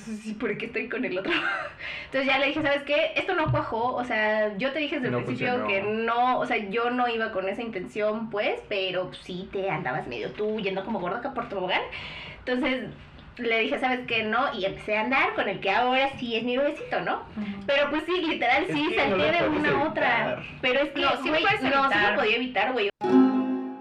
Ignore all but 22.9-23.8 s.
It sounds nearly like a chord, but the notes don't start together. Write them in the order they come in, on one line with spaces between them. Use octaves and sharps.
G#3 F#4 E4 A#3 C4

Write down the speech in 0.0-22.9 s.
¿por qué estoy con el otro? Entonces ya le dije, ¿sabes qué? Esto no cuajó, o sea, yo te dije desde el No principio funcionó. que no, o sea, yo no iba con esa intención, pues, pero sí te andabas medio tú yendo como gorda acá por tobogán. Entonces le dije, ¿sabes qué? No, y empecé a andar con el que ahora sí es mi bebecito, ¿no? Pero pues sí, literal, Es sí, que salté no de una a otra. Pero es que, No, sí puedes no, sí lo podía evitar, güey.